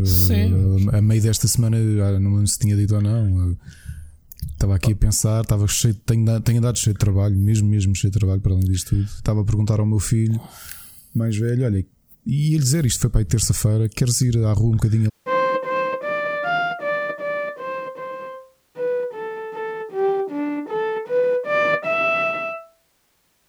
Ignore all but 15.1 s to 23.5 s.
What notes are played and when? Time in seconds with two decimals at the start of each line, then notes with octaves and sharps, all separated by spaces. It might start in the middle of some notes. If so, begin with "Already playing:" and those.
15.28 C5
15.66 C5
16.05 D5
16.44 F5
16.83 D5
17.21 D5
17.60 C5
17.99 C5
18.77 B4
19.14 A4
19.54 A4
19.93 G4
20.31 D4
20.70 A4
21.09 B4
21.47 D5
21.86 E5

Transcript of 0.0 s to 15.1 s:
Sim. A, a meio desta semana, não se tinha dito ou não. Estava aqui a pensar, estava cheio, tenho, tenho andado cheio de trabalho, mesmo, mesmo cheio de trabalho, para além disto tudo. Estava a perguntar ao meu filho mais velho: olha, e ele dizer isto foi para aí terça-feira, queres ir à rua um bocadinho?